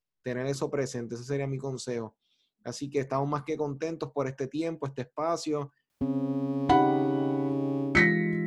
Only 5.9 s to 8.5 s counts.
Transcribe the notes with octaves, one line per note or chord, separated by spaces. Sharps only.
C#3 C4
D#4 G4 F#5 B5
E3 G#3 F4 A#6 B6 C#7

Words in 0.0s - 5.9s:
tener eso presente, ese sería mi consejo. Así que estamos más que contentos por este tiempo, este espacio,